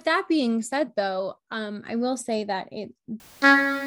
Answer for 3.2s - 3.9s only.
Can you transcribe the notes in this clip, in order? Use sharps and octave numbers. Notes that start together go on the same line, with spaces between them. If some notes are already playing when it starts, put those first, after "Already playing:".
C#4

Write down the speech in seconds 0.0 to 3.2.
that being said though um i will say that it